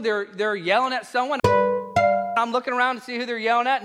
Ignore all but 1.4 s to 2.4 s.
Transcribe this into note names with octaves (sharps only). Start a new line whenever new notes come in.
B4
F5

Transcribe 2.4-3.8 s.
I'm looking around to see who they're yelling at.